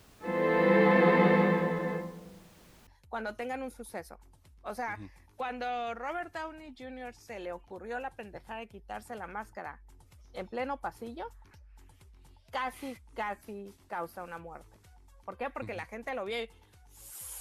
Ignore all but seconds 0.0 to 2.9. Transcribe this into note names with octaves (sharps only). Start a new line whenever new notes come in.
E3 F3 G3 B3 A4 C5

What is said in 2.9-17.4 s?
cuando tengan un suceso. O sea, cuando Robert Downey Jr. se le ocurrió la pendejada de quitarse la máscara en pleno pasillo, casi, casi causa una muerte. ¿Por qué? Porque la gente lo vio y...